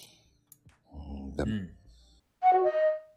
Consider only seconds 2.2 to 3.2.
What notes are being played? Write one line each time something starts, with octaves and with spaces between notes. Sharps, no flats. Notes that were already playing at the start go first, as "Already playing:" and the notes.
F#5
F#4
D#5